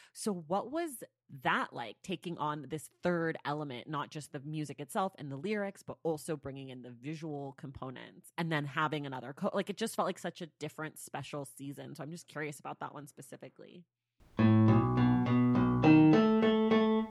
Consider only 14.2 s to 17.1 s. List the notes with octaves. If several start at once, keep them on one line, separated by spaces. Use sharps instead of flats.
A2
B1
B2
B2
B1
D#3
A3
A3
A3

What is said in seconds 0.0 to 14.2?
So what was that like taking on this third element, not just the music itself and the lyrics, but also bringing in the visual components and then having another co- like it just felt like such a different special season. So I'm just curious about that one specifically.